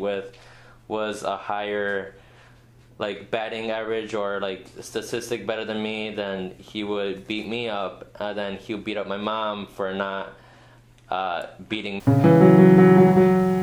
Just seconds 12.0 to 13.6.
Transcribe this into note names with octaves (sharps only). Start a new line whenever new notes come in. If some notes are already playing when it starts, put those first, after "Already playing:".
C#3
E3
F#3
F#3
F#3
F#3
F#3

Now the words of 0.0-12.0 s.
with was a higher like batting average or like statistic better than me, then he would beat me up, and then he would beat up my mom for not uh, beating